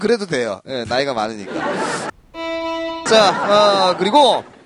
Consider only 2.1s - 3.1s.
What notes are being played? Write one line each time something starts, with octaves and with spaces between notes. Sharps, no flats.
E4
E4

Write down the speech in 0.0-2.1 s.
그래도 돼요. 예, 나이가 많으니까.